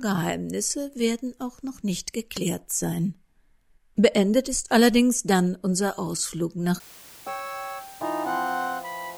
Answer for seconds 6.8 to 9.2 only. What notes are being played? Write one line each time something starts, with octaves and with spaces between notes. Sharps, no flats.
C#5 G5 E6
E3 D#4 F4
F3 C4 F#5
B5